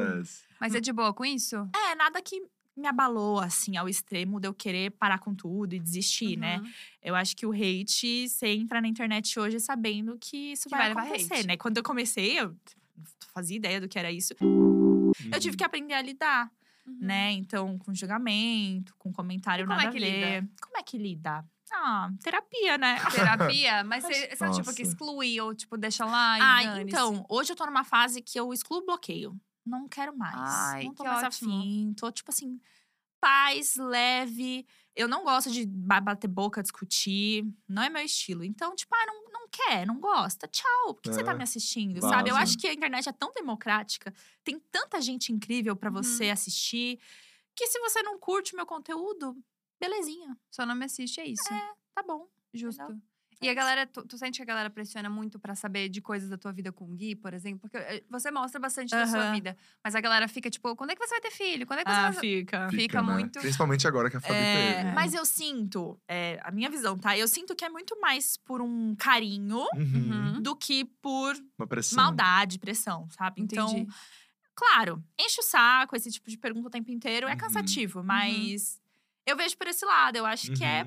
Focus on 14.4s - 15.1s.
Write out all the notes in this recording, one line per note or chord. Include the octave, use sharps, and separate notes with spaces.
G3 C#4 E4 G4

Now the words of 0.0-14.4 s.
Acontece. Mas é de boa com isso? É, nada que me abalou, assim, ao extremo de eu querer parar com tudo e desistir, né? Uhum. Eu acho que o hate, você entra na internet hoje sabendo que isso Que vai, vai acontecer, hate. né? Quando eu comecei, eu não fazia ideia do que era isso.